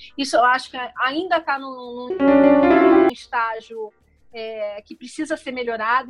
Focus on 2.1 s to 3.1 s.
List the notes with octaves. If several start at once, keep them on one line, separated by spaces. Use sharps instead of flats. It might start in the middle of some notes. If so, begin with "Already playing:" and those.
Already playing: F#4
C#4
D4
D4
F4
E4
F#4
G4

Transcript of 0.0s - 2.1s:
Isso eu acho que ainda está num, num,